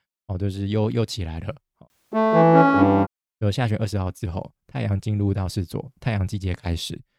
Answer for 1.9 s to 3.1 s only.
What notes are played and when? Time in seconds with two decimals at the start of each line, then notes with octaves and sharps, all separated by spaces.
2.14 A3
2.34 E3
2.54 C#4
2.75 G2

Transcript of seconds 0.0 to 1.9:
哦，就是又又起来了。